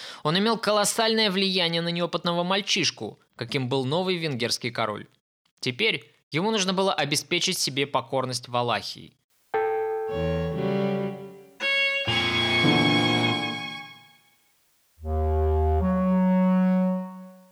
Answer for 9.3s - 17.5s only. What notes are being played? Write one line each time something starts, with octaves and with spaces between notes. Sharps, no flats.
A4 G5
E2 C#5
C#3 F#3 G3
C#5
A#2 C4 G#5 C#6 F7
D3 E3 B3
D#2
F#3